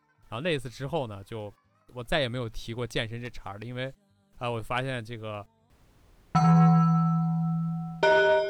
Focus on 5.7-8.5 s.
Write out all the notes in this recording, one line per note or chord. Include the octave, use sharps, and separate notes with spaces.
E3 F#5 E6
G4 D#5 A#5 F#6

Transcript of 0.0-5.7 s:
然后那次之后呢，就我再也没有提过健身这茬儿了，因为啊，我发现这个